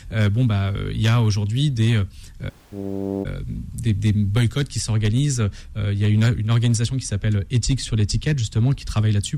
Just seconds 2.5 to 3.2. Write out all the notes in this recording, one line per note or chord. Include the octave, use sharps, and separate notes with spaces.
G2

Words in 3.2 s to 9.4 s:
des, des boycotts qui s'organisent. il y a une, une organisation qui s'appelle Éthique sur l'étiquette justement qui travaille là-dessus,